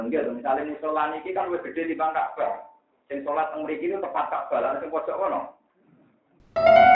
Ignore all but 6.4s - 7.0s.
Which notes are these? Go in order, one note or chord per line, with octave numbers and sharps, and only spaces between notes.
E5
F5
F#5